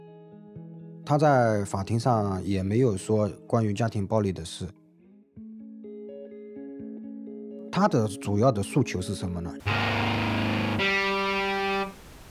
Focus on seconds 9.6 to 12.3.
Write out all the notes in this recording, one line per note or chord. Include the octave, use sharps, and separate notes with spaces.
G#2 A#3
G3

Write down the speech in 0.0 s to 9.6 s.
他在法庭上也没有说关于家庭暴力的事。他的主要的诉求是什么呢？